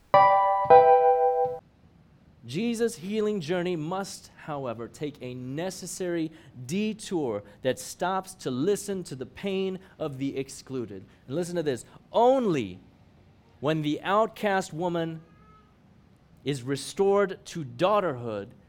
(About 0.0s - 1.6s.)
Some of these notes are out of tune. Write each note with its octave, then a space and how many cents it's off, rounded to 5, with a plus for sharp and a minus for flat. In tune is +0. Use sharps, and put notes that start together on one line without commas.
D5 -10 G5 +0 B5 +0
B4 +0 E5 -15 G5 +5